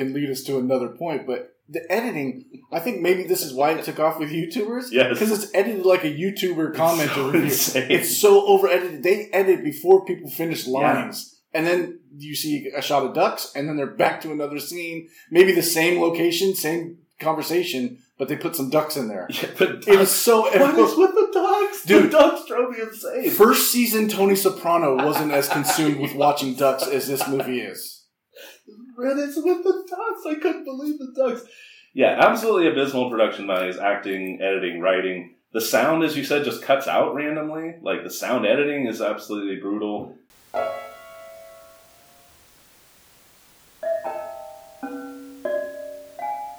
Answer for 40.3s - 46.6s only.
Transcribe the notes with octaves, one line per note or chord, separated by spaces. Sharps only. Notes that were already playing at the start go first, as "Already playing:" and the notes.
C#5 E5 F5
D#5 E5
A#4 D#5 G5 A5 A#5
C#4 B4
F#4 D5 D#5
F5 G#5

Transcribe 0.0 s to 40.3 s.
can lead us to another point. But the editing, I think maybe this is why it took off with YouTubers. Yes. because it's edited like a YouTuber comment so or review. insane. It's so over edited. They edit before people finish lines. And then you see a shot of ducks, and then they're back to another scene. Maybe the same location, same conversation, but they put some ducks in there. Yeah, but It was so. what is with the ducks? Dude. the dogs drove me insane. First season Tony Soprano wasn't as consumed with watching ducks as this movie is. Red is with the ducks. I couldn't believe the ducks. Yeah, absolutely abysmal production values, acting, editing, writing. The sound, as you said, just cuts out randomly. Like the sound editing is absolutely brutal.